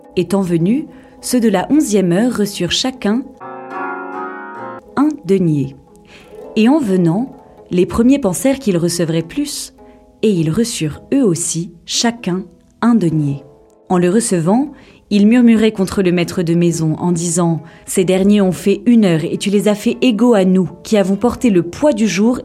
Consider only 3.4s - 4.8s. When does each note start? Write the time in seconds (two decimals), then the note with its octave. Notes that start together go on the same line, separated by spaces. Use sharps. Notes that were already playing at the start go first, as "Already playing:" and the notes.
Already playing: C3 F#3 A#3 C4
3.70 C#3 F#3 C#4 F4
4.12 G#3 D#4 F#4 A#4
4.55 A#2 G#3 C4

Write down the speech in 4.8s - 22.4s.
un denier. Et en venant, les premiers pensèrent qu'ils recevraient plus, et ils reçurent eux aussi chacun un denier. En le recevant, ils murmuraient contre le maître de maison en disant Ces derniers ont fait une heure et tu les as fait égaux à nous, qui avons porté le poids du jour